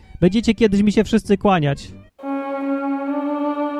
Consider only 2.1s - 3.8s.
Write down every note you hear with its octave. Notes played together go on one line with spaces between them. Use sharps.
C#4
C#4
D4